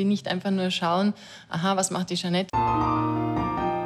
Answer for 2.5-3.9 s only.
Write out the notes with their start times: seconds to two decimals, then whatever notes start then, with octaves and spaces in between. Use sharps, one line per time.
2.53 A#2 A5 C6
2.67 C6 D#6
2.74 D#4
2.81 A#5 D6
2.95 A#2
3.16 F4
3.36 F3 A#5 D6
3.57 F3 D#5 G5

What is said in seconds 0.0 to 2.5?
nicht einfach nur schauen, aha, was macht die Jeanette,